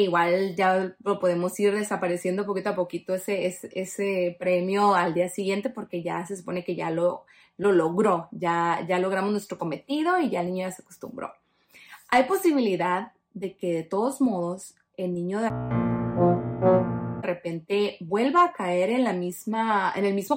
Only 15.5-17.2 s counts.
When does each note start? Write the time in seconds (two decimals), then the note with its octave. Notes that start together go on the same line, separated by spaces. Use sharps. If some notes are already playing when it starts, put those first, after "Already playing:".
Already playing: B1
15.71 A#2 F3
16.17 B1 F3
16.62 A#2 F3 F#3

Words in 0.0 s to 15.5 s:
igual ya lo podemos ir desapareciendo poquito a poquito ese, ese, ese, premio al día siguiente porque ya se supone que ya lo, lo logró, ya, ya logramos nuestro cometido y ya el niño ya se acostumbró. Hay posibilidad de que de todos modos el niño de